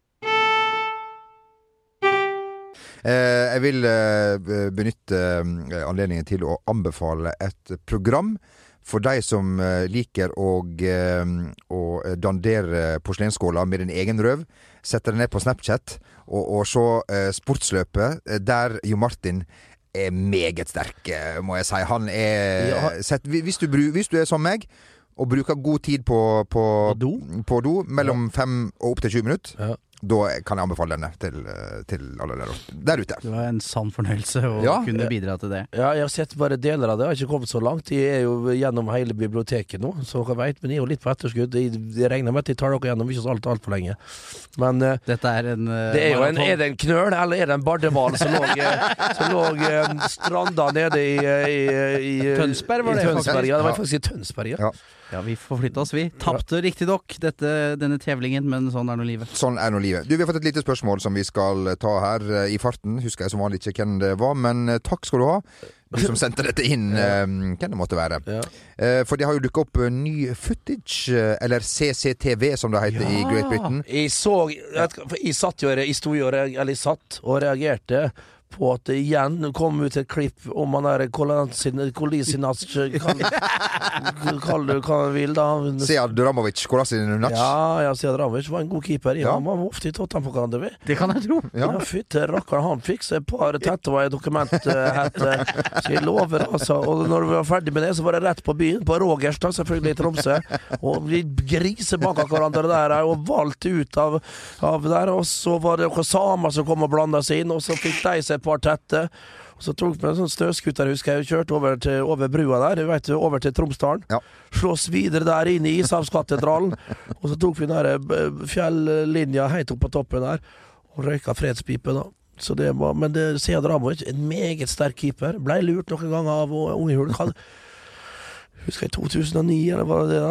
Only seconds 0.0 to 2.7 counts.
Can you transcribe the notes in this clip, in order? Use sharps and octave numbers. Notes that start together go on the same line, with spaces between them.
A4
G4